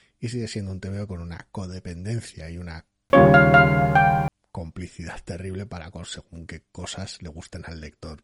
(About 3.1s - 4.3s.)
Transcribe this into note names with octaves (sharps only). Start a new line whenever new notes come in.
D#2 C#3 G3 C#4 F4 C#5
F5
F5
G5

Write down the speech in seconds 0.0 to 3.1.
y sigue siendo un TVO con una codependencia y una